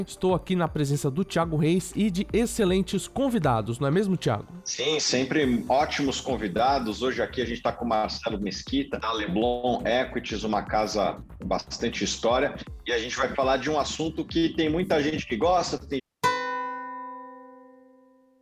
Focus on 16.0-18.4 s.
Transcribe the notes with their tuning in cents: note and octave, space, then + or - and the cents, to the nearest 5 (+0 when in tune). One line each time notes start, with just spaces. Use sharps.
C4 +0 B4 +15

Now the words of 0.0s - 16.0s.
Estou aqui na presença do Thiago Reis e de excelentes convidados, não é mesmo, Thiago? Sim, sempre ótimos convidados. Hoje aqui a gente está com o Marcelo Mesquita, da Leblon Equities, uma casa com bastante história. E a gente vai falar de um assunto que tem muita gente que gosta, tem